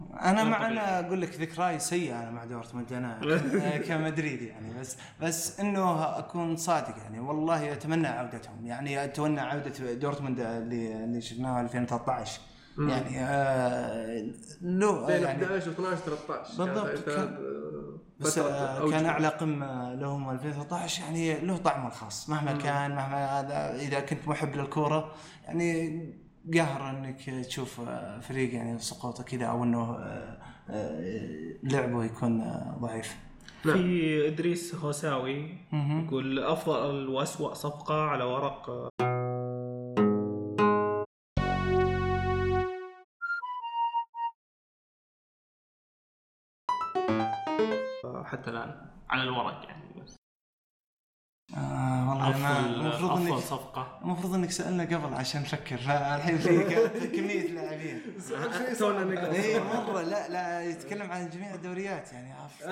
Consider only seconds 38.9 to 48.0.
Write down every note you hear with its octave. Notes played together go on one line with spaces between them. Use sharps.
B2
G#2
G#3
F#1 F#4
F6
B5
A#5
A#5
B5
E6
F#4
A2
G5
G5
D#4
A3
C5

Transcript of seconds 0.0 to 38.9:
أنا مع. أنا أقول لك ذكراي سيئة أنا مع دورتموند أنا كمدريد يعني بس بس إنه أكون صادق يعني والله أتمنى عودتهم. يعني أتمنى عودة دورتموند اللي اللي شفناها 2013 يعني آه بين يعني 11 و 12 13 بالضبط، بس آه،. كان أعلى قمة لهم 2013 يعني له طعمه الخاص مهما كان مهما هذا إذا كنت محب للكورة يعني قهر إنك تشوف آه، فريق يعني سقوطه كذا أو إنه آه، لعبه يكون ضعيف. في إدريس هوساوي يقول أفضل وأسوأ صفقة على ورق